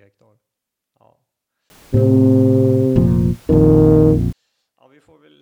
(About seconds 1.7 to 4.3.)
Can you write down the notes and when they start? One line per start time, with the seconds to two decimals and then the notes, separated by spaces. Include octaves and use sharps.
1.94 A2 C3 C4
2.96 F1 A#2 F3
3.49 A#1 F2 D#3